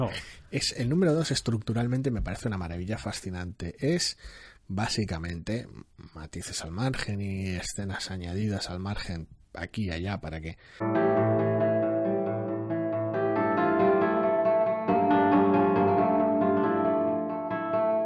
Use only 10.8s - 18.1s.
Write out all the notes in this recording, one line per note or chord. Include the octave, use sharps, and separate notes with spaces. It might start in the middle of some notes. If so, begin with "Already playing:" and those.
Already playing: A2 G3 A3 A4
E3 G4
A2
E3
E3
A2
G3
A2
A2
E3
A2
E3 G4
G2 A4
E3 F4
G3 F4
A3 E4
A3
A3
A3
G2 A#3
G2 D4
G2 C#4
F3 C#4
G2 A#3
A#3
G2 A3
G2
G2 F4
D4
F3 E4
A3
F3
A3
A3 E4
A3